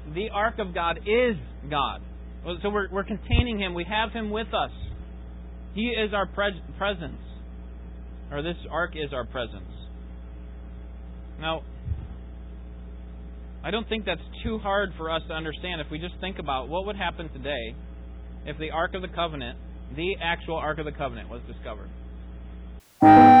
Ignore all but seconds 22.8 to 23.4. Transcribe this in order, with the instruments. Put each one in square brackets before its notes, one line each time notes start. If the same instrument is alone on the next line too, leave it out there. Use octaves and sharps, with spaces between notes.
[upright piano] G#2 [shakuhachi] G5
[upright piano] B3